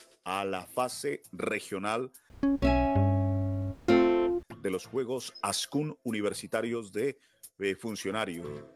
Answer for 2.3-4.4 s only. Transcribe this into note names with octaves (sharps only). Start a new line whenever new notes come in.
C#4
B1 C#4 E5 G#5
G2
A3 C4 F4 A4